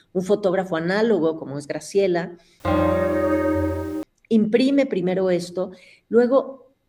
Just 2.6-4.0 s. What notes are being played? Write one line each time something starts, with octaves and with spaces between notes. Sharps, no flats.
F2 F3 G3 D#4 C#5